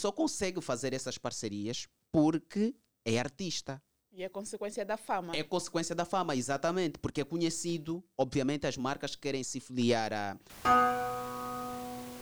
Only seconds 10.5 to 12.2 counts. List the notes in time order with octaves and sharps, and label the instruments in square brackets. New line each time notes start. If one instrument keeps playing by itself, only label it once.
[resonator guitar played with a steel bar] B2 [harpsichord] B3 [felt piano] D#6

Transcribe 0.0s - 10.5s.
só consegue fazer essas parcerias porque é artista. E é consequência da fama. É consequência da fama, exatamente. Porque é conhecido, obviamente as marcas querem se filiar a,